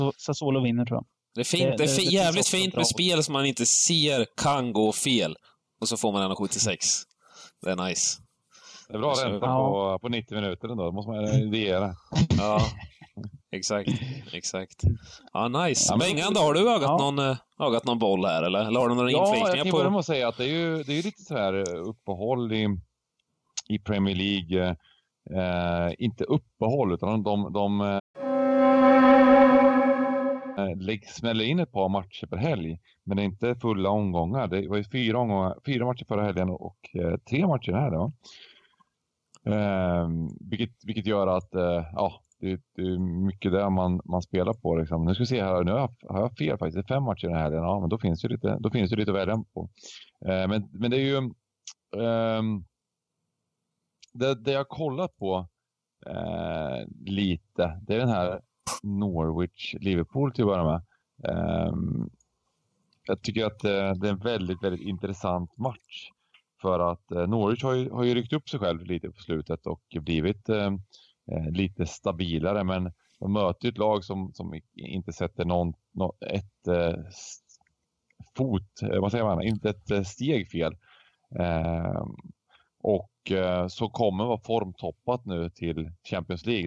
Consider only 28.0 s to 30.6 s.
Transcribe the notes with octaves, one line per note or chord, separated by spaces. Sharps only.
C4 C#5